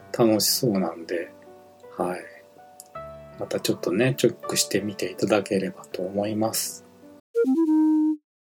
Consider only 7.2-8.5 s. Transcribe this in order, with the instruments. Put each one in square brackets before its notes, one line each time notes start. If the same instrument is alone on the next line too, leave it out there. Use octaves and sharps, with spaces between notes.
[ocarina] A#4
C4
E4
D#4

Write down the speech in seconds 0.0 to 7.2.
楽しそうなんで、はい。またちょっとね、チェックしてみていただければと思います。